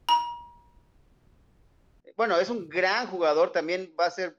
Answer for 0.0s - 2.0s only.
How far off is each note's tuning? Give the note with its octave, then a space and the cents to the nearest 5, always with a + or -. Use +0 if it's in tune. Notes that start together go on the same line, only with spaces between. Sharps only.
A#5 +40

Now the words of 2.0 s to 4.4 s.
Bueno, es un gran jugador, también va a ser